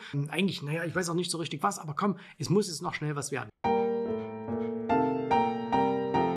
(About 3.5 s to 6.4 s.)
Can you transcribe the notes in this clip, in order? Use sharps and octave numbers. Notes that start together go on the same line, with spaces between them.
A#2 G3 A#3 G5 A#5
A2 A3
A#2 A3
C3 D#3 A3 F5 A5
A#2 A3 G5 A#5
C3 G3 A#3 G5 A#5
C3 F3 A3 G5 A#5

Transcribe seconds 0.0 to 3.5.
Und eigentlich, naja, ich weiß auch nicht so richtig was, aber komm, es muss jetzt noch schnell was werden.